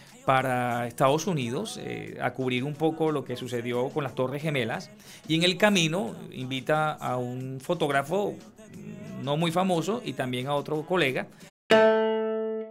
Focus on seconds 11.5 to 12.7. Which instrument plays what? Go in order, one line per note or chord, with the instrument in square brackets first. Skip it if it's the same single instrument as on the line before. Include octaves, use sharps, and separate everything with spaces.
[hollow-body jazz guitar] A3